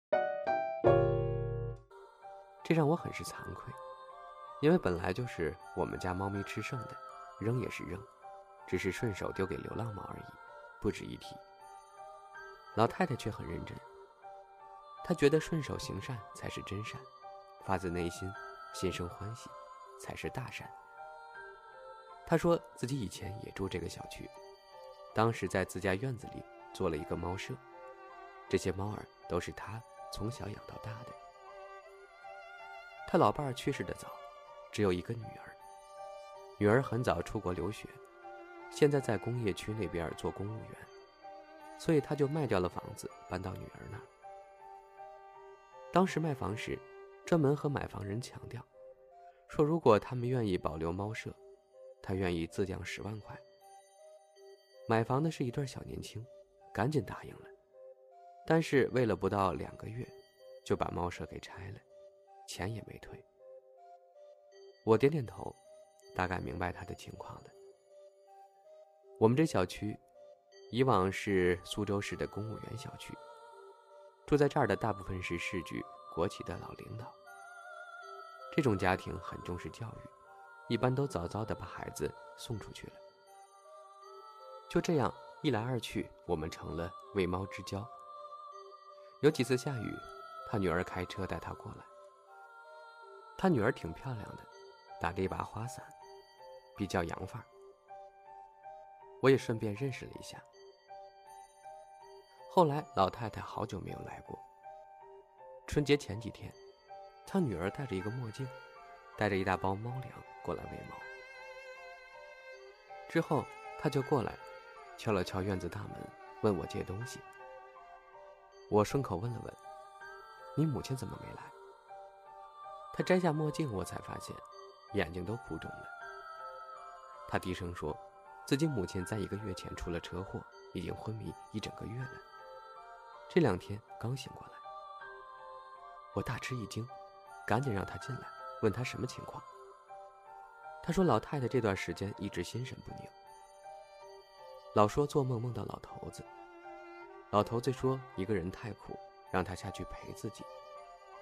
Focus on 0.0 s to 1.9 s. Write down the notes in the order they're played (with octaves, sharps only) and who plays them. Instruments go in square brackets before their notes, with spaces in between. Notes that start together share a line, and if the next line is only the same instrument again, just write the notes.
[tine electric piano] D5 [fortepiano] D#5 F#5
[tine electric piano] E5 [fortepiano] G5
[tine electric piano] G1 A#2 A#4 [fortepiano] F4 G4 C#5